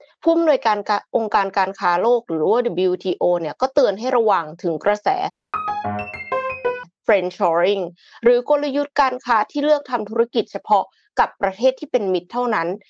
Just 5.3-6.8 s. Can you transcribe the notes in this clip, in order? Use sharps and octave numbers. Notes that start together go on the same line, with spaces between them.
D#6
G#5
G#2
E7
C7
C5
D#7
B4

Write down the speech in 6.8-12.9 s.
friendshoring หรือกลยุทธ์การค้าที่เลือกทำธุรกิจเฉพาะกับประเทศที่เป็นมิตรเท่านั้น